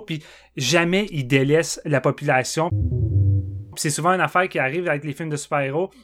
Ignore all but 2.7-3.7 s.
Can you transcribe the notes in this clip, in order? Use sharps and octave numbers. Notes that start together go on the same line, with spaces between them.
G#2
E2
B2
A2
G2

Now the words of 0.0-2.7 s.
Puis jamais il délaisse la population.